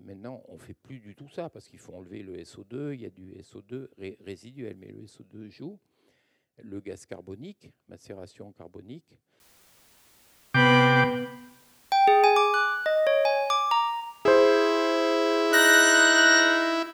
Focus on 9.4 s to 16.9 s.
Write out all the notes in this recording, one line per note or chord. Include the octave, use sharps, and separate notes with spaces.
C3 B3 G5 B5 D6
G5
G#4
G#5
D6
F#6
D#5
C#5
G#5
D6
A#5
E4 G#4 C5
D#4 F#6 A#6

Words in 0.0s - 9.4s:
Maintenant, on fait plus du tout ça parce qu'il faut enlever le SO2, il y a du SO2 résiduel, mais le SO2 joue. Le gaz carbonique, macération carbonique,